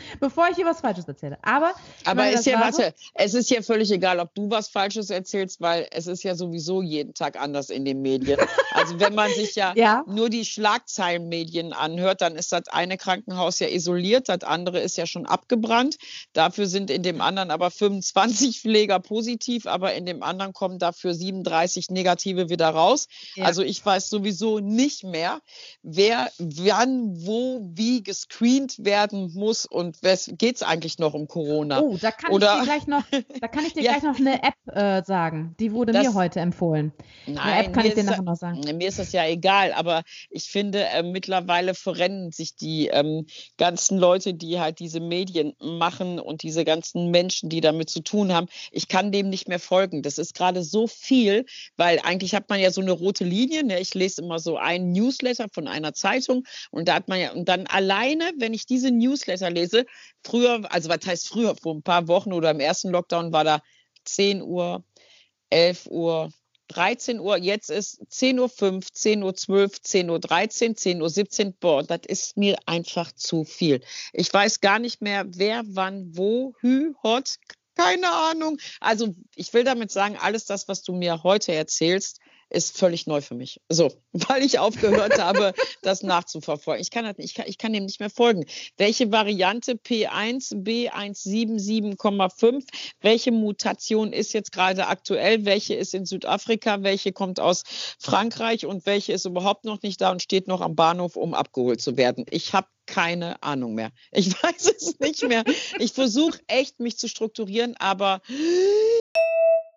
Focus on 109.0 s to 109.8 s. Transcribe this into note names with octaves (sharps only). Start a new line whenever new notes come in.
E5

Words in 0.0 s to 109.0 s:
bevor ich hier was Falsches erzähle. Aber, aber meine, ist ja, warte, so. es ist ja völlig egal, ob du was Falsches erzählst, weil es ist ja sowieso jeden Tag anders in den Medien. Also wenn man sich ja, ja. nur die Schlagzeilenmedien anhört, dann ist das eine Krankenhaus ja isoliert, das andere ist ja schon abgebrannt. Dafür sind in dem anderen aber 25 Pfleger positiv, aber in dem anderen kommen dafür 37 Negative wieder raus. Ja. Also ich weiß sowieso nicht mehr, wer wann wo, wie gescreent werden muss und geht es eigentlich noch um Corona? Oh, da kann Oder, ich dir gleich noch, da kann ich dir ja. gleich noch eine App äh, sagen. Die wurde das, mir heute empfohlen. Nein, eine App kann ich dir nachher noch sagen. Mir ist das ja egal, aber ich finde, äh, mittlerweile verrennen sich die ähm, ganzen Leute, die halt diese Medien machen und diese ganzen Menschen, die damit zu tun haben. Ich kann dem nicht mehr folgen. Das ist gerade so viel, weil eigentlich hat man ja so eine rote Linie. Ne? Ich lese immer so ein Newsletter von einer Zeitung und da hat man ja, und dann alleine, wenn ich diese Newsletter lese, früher, also was heißt früher, vor ein paar Wochen oder im ersten Lockdown war da 10 Uhr, 11 Uhr, 13 Uhr, jetzt ist 10 Uhr 5, 10 Uhr 12, 10 Uhr 13, 10 Uhr 17. Boah, das ist mir einfach zu viel. Ich weiß gar nicht mehr, wer, wann, wo, hü, hot, keine Ahnung. Also ich will damit sagen, alles das, was du mir heute erzählst, ist völlig neu für mich. So, weil ich aufgehört habe, das nachzuverfolgen. Ich kann, nicht, ich, kann, ich kann dem nicht mehr folgen. Welche Variante P1, B177,5, welche Mutation ist jetzt gerade aktuell, welche ist in Südafrika, welche kommt aus Frankreich und welche ist überhaupt noch nicht da und steht noch am Bahnhof, um abgeholt zu werden. Ich habe keine Ahnung mehr. Ich weiß es nicht mehr. Ich versuche echt, mich zu strukturieren, aber